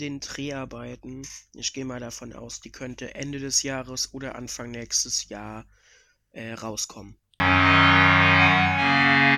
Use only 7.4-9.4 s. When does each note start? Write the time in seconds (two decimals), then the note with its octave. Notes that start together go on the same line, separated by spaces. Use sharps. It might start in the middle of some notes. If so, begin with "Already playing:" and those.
Already playing: F#2 D#3 F#3 C#4
7.63 D#5
8.39 F#5
8.77 C#3 A#3 C#4 G#5